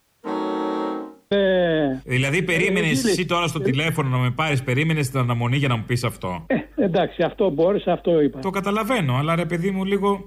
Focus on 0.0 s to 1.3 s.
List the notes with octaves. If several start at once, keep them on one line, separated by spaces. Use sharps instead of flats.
F#3 A3 C4 C#4 D#4 A#4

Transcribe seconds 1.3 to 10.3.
Ε, Δηλαδή, περίμενες ε, εσύ τώρα στο τηλέφωνο να με πάρεις, περίμενες την αναμονή για να μου πεις αυτό; εντάξει, αυτό μπόρεσα, αυτό είπα. Το καταλαβαίνω, αλλά ρε παιδί μου λίγο.